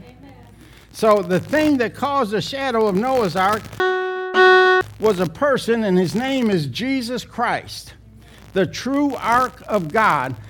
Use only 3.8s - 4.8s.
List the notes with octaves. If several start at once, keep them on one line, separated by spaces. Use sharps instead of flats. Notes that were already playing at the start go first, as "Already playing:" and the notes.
Already playing: F#4
F#4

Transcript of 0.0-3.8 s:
Amen. So the thing that caused the shadow of Noah's ark